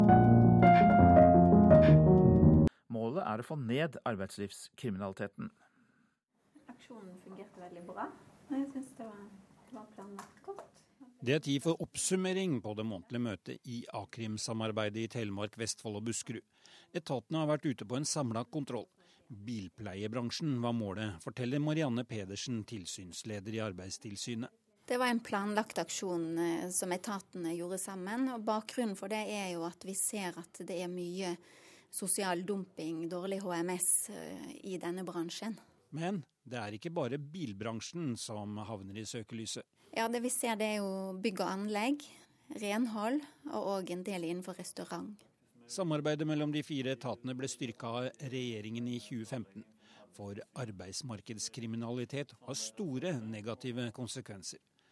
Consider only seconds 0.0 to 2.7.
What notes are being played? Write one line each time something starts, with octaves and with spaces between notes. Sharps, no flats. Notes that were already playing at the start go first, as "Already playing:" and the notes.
Already playing: A#2 F3 G#3
A#1 F#5
A#2
F3
F3 F5
G#3
F5
F2
F2 D#5
F3
G#3
D#2 D#5
D#3
F#3
F1
D#2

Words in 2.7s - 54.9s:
Målet er å få ned arbeidslivskriminaliteten. Aksjonen fungerte veldig bra. Jeg syns det, det var planlagt godt. Det er tid for oppsummering på det månedlige møtet i a-krimsamarbeidet i Telemark, Vestfold og Buskerud. Etatene har vært ute på en samla kontroll. Bilpleiebransjen var målet, forteller Marianne Pedersen, tilsynsleder i Arbeidstilsynet. Det var en planlagt aksjon eh, som etatene gjorde sammen. og Bakgrunnen for det er jo at vi ser at det er mye sosial dumping, dårlig HMS, eh, i denne bransjen. Men det er ikke bare bilbransjen som havner i søkelyset. Ja, Det vi ser det er jo bygg og anlegg, renhold og òg en del innenfor restaurant. Samarbeidet mellom de fire etatene ble styrka av regjeringen i 2015. For arbeidsmarkedskriminalitet har store negative konsekvenser.